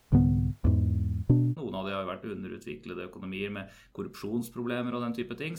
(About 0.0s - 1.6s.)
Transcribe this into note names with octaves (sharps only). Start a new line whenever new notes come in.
C2 G#2 D3 B3
E2 G#2
B2 D4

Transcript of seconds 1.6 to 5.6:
Noen av de har jo vært underutviklede økonomier med korrupsjonsproblemer og den type ting.